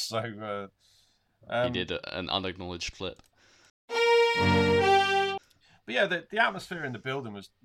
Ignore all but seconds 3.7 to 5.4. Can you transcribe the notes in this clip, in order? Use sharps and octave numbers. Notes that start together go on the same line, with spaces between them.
A#4
F#2 C#3 F#3 A#3 D4
G4